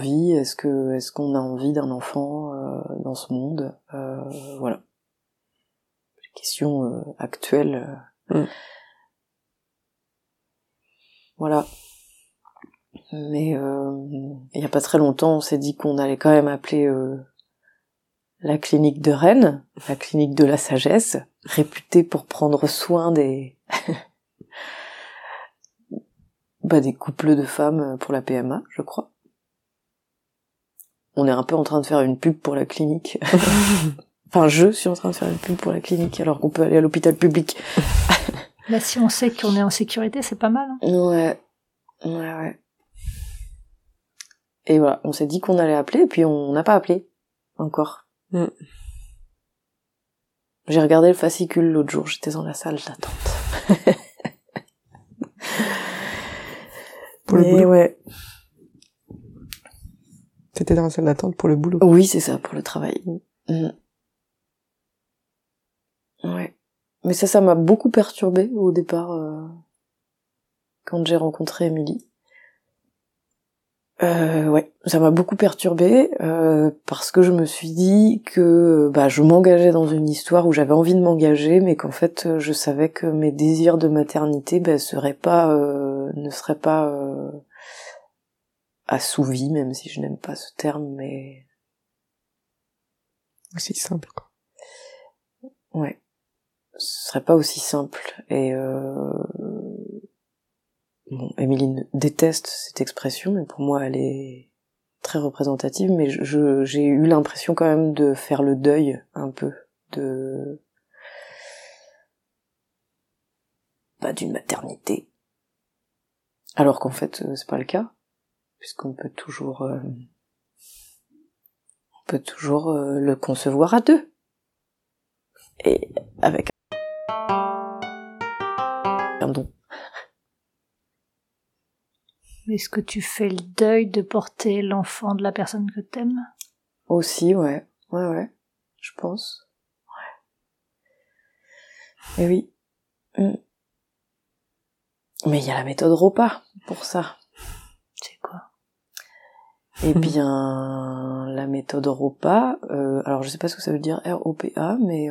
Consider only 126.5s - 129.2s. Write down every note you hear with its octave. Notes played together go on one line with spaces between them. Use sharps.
D#5
A3
G3
F#5
A#4
G4
C4
G3
G#4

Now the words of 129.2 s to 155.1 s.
un don. Est-ce que tu fais le deuil de porter l'enfant de la personne que t'aimes? Aussi, ouais. Ouais, ouais. Je pense. Ouais. Et oui. Mm. Mais il y a la méthode ROPA pour ça. C'est quoi? Eh bien, la méthode ROPA, euh, alors je sais pas ce que ça veut dire R-O-P-A, mais